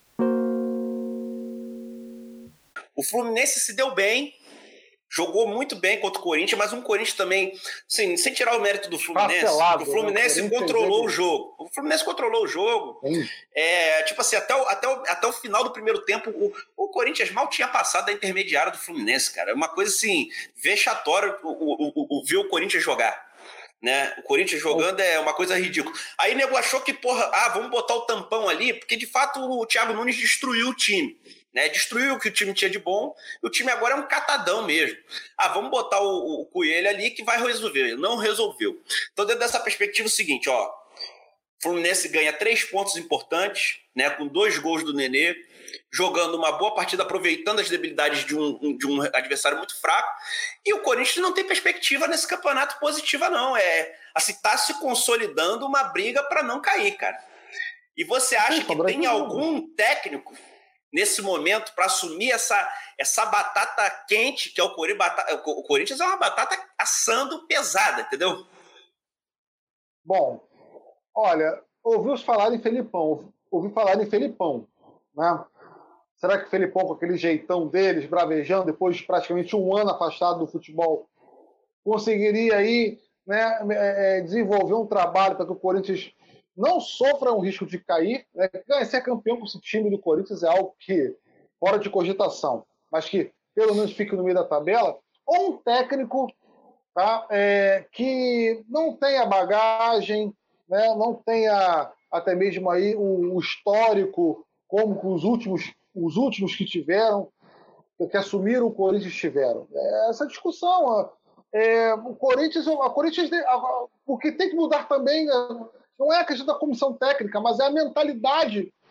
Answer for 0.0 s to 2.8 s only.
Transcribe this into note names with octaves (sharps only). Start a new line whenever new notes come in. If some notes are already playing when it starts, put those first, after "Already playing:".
A#3 F#4 A#4 C5